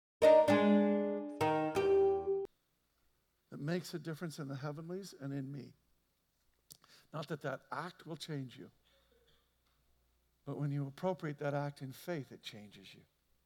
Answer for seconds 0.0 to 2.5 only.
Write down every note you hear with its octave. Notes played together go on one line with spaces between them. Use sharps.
D4 D#4 A#4
G#3 D4
D#3
E2 G4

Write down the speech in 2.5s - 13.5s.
that makes a difference in the heavenlies and in me. Not that that act will change you, but when you appropriate that act in faith, it changes you.